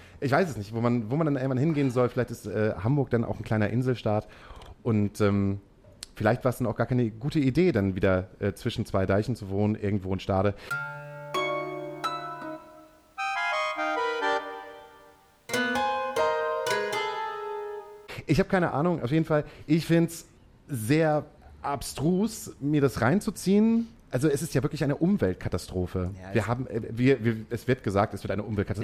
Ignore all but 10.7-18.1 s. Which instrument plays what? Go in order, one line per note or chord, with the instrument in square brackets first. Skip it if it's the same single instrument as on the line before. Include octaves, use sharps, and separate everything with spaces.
[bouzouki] D3 [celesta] F6
[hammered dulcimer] D#4 F4 [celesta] F#4 D5 [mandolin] C#6
[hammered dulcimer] B4 [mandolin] E6
[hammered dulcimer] D#4
[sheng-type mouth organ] G5 D#6 E6
F5 G#5 B5 C6
D#5 C6 C#6
D#4 F5 G5
A#4 B4 B5
D4 G4 A#4 D5 A5 G6
[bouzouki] A#3 B3
[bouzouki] C5 [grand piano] G#5
[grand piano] A#4 D#5 A#5 [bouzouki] C5
[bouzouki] G#3 B4
G#4 A4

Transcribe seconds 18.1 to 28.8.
Ich habe keine Ahnung. Auf jeden Fall, ich finde es sehr abstrus, mir das reinzuziehen. Also es ist ja wirklich eine Umweltkatastrophe. Ja, wir es- haben, äh, wir, wir, es wird gesagt, es wird eine Umweltkatastrophe.